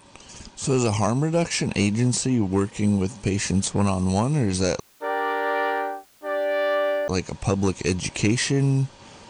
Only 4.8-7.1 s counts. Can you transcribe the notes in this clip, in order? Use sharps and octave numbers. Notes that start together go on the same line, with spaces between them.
D4 G4 A#4 D5 G5
D4 G4 D5